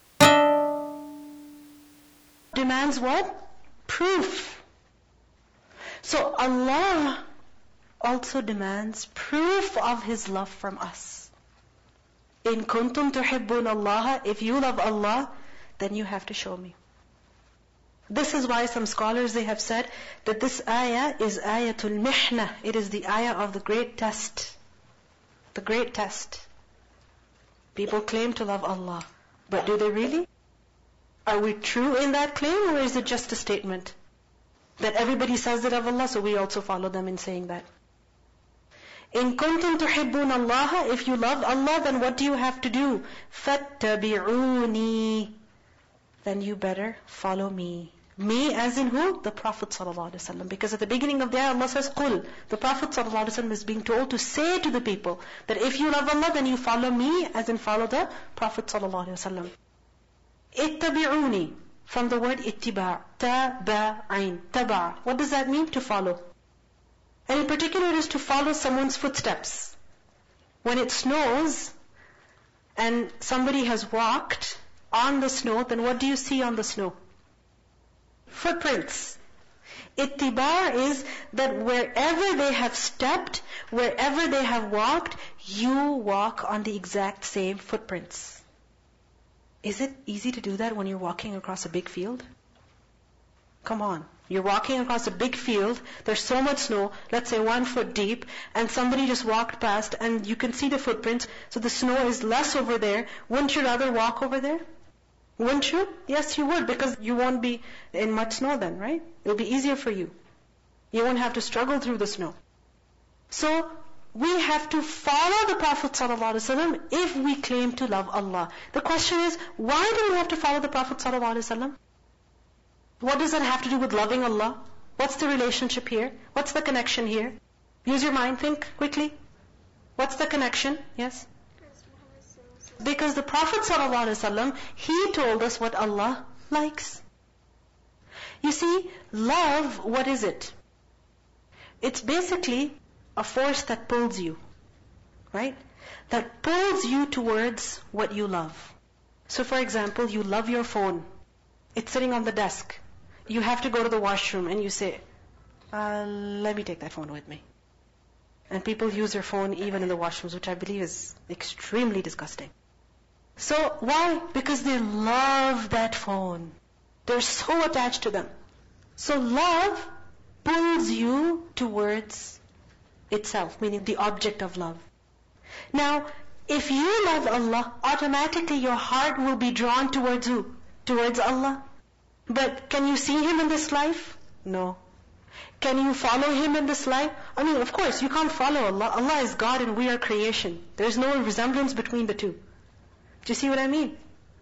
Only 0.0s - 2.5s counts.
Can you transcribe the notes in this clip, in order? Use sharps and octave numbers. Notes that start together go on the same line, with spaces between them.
D4 D#5 E5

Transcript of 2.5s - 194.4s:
demands what? proof. So Allah also demands proof of His love from us. In kuntum tuhibbun Allah, if you love Allah, then you have to show me. This is why some scholars they have said that this ayah is ayatul mihna. It is the ayah of the great test. The great test. People claim to love Allah. But do they really? Are we true in that claim or is it just a statement? That everybody says it of Allah, so we also follow them in saying that. In kuntum tuhibbun Allah, if you love Allah, then what do you have to do? فَاتَّبِعُونِي Then you better follow me. Me as in who? The Prophet ﷺ. Because at the beginning of the ayah Allah says, قُل The Prophet ﷺ is being told to say to the people that if you love Allah then you follow me as in follow the Prophet ﷺ. اتبعوني from the word ittiba' taba'in taba' what does that mean to follow and in particular it is to follow someone's footsteps when it snows and somebody has walked on the snow then what do you see on the snow Footprints. Ittiba is that wherever they have stepped, wherever they have walked, you walk on the exact same footprints. Is it easy to do that when you're walking across a big field? Come on. You're walking across a big field, there's so much snow, let's say one foot deep, and somebody just walked past and you can see the footprints, so the snow is less over there. Wouldn't you rather walk over there? Wouldn't you? Yes, you would, because you won't be in much snow then, right? It'll be easier for you. You won't have to struggle through the snow. So, we have to follow the Prophet ﷺ if we claim to love Allah. The question is, why do we have to follow the Prophet ﷺ? What does that have to do with loving Allah? What's the relationship here? What's the connection here? Use your mind, think quickly. What's the connection? Yes? Because the Prophet ﷺ, he told us what Allah likes. You see, love, what is it? It's basically a force that pulls you. Right? That pulls you towards what you love. So for example, you love your phone. It's sitting on the desk. You have to go to the washroom and you say, uh, let me take that phone with me. And people use their phone even in the washrooms, which I believe is extremely disgusting. So why? Because they love that phone. They're so attached to them. So love pulls you towards itself, meaning the object of love. Now, if you love Allah, automatically your heart will be drawn towards who? Towards Allah. But can you see Him in this life? No. Can you follow Him in this life? I mean, of course, you can't follow Allah. Allah is God and we are creation. There's no resemblance between the two. Do you see what I mean?